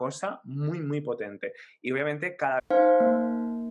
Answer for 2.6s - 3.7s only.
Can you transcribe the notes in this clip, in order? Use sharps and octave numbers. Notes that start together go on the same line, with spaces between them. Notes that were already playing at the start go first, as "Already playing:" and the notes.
D#4 C5 F5
A#3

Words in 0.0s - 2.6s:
cosa muy, muy potente. Y obviamente cada